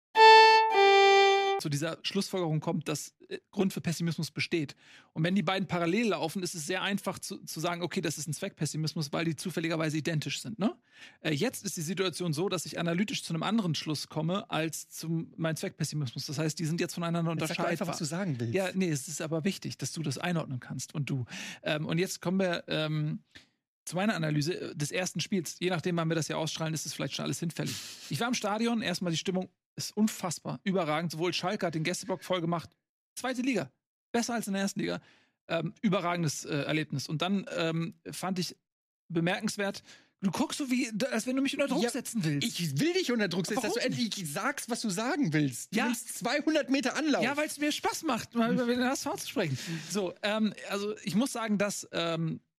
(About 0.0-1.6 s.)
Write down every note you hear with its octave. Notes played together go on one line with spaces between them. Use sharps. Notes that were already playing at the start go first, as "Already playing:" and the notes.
A4
G4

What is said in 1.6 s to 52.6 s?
zu dieser Schlussfolgerung kommt, dass äh, Grund für Pessimismus besteht. Und wenn die beiden parallel laufen, ist es sehr einfach zu, zu sagen, okay, das ist ein Zweckpessimismus, weil die zufälligerweise identisch sind. Ne? Äh, jetzt ist die Situation so, dass ich analytisch zu einem anderen Schluss komme als zum mein Zweckpessimismus. Das heißt, die sind jetzt voneinander Sag doch unterscheidbar. einfach, was du sagen willst. Ja, nee, es ist aber wichtig, dass du das einordnen kannst und du. Ähm, und jetzt kommen wir ähm, zu meiner Analyse des ersten Spiels. Je nachdem, wann wir das ja ausstrahlen, ist es vielleicht schon alles hinfällig. Ich war im Stadion, erstmal die Stimmung ist unfassbar, überragend. Sowohl Schalke hat den Gästeblock voll gemacht. Zweite Liga. Besser als in der ersten Liga. Ähm, überragendes äh, Erlebnis. Und dann ähm, fand ich bemerkenswert, du guckst so wie, als wenn du mich unter Druck Ja, setzen willst. Ich will dich unter Druck setzen, dass du Warum? endlich sagst, was du sagen willst. Du Ja. nimmst 200 Meter Anlauf. Ja, weil es mir Spaß macht, mal über den HSV zu sprechen. So, ähm, also ich muss sagen, dass ähm,